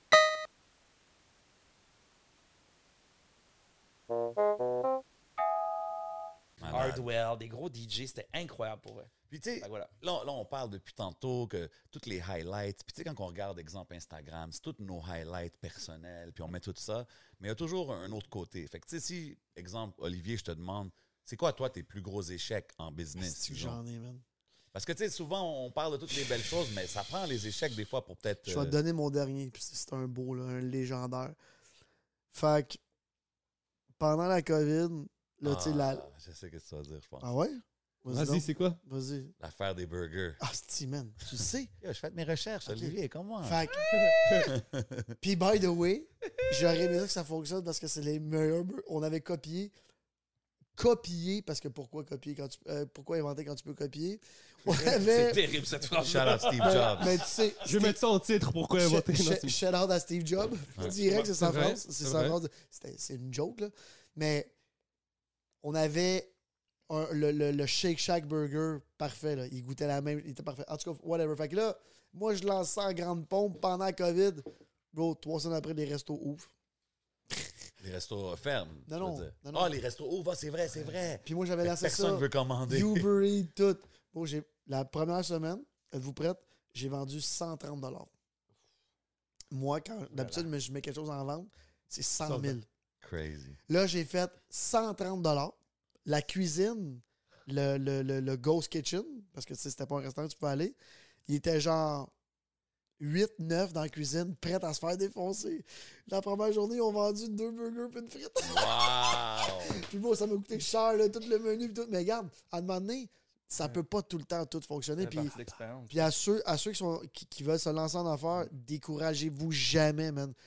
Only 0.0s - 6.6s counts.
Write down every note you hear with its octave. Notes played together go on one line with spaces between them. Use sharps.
D#5 B6
A#2
G#3
B2
C4
E5 F#5 G#5 D#6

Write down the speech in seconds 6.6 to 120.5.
Malade. Hardwell, des gros DJ, c'était incroyable pour eux. Puis tu sais, voilà. là, là, on parle depuis tantôt que toutes les highlights, puis tu sais, quand on regarde, exemple, Instagram, c'est tous nos highlights personnels, puis on met tout ça, mais il y a toujours un autre côté. Fait que tu sais, si, exemple, Olivier, je te demande, c'est quoi, toi, tes plus gros échecs en business? J'en ai, man. Parce que, tu sais, souvent, on parle de toutes les belles choses, mais ça prend les échecs, des fois, pour peut-être... Je vais euh, te donner mon dernier, puis c'est c'est un beau, là, un légendaire. Fait que pendant la COVID, là, tu sais, la. ah, Je sais ce que tu vas dire, je pense. Ah ouais? Vas-y, donc. c'est quoi? Vas-y. L'affaire des burgers. Ah, c'est man. Tu sais? Yo, je fais mes recherches, Ok. Olivier, comment? Fait que- Puis, by the way, j'aurais aimé ça que ça fonctionne parce que c'est les meilleurs. bur- On avait copié. Copié, parce que pourquoi copier quand tu. euh, pourquoi inventer quand tu peux copier? On C'est avait. terrible cette phrase. Shout out Steve Jobs. Mais tu sais. Je vais mettre ça en titre. Pourquoi inventer? Sh- Shout out à Steve Jobs. Direct, c'est sa phrase. C'est sa phrase. c'était- C'est une joke, là. Mais on avait un- le, le- le Shake Shack Burger parfait, là. Il goûtait la même. Il était parfait. En tout cas, whatever. Fait que là, moi, je lance ça en grande pompe pendant la COVID. Bro, trois semaines après, les restos ouvrent. Les restos ferment. Non, non, dire. non, non. Ah, les restos ah, c'est vrai, c'est vrai. Puis moi, j'avais lancé Personne ça. veut commander. Uber Eats, tout. Bon, j'ai la première semaine, êtes-vous prête? J'ai vendu 130 Moi, quand d'habitude, je mets quelque chose en vente, c'est 100 000 Crazy. Là, j'ai fait 130 La cuisine, le, le, le, le Ghost Kitchen, parce que c'était pas un restaurant que tu peux aller, il était genre 8-9 dans la cuisine, prêt à se faire défoncer. La première journée, ils ont vendu deux burgers et une frite. Wow! Puis bon, ça m'a coûté cher, là, tout le menu. Puis tout. Mais regarde, à un moment donné, ça peut pas tout le temps tout fonctionner. C'est Puis, puis à ceux, à ceux qui, sont, qui, qui veulent se lancer en affaires, découragez-vous jamais, man.